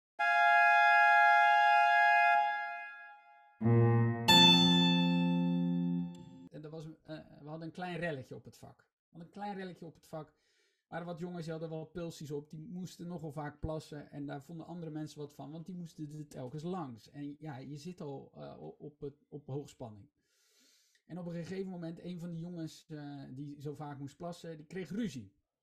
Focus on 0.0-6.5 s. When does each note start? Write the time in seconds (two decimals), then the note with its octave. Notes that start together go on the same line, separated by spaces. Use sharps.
0.20 F5 G#5
3.62 A#2
4.28 F3 C4 A5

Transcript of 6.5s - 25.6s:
En er was, we hadden een klein relletje op het vak. Hadden een klein relletje op het vak waren wat jongens die hadden wel pulsies op. Die moesten nogal vaak plassen. En daar vonden andere mensen wat van. Want die moesten er telkens langs. En ja, je zit al uh, op, het, op hoogspanning. En op een gegeven moment, een van die jongens uh, die zo vaak moest plassen, die kreeg ruzie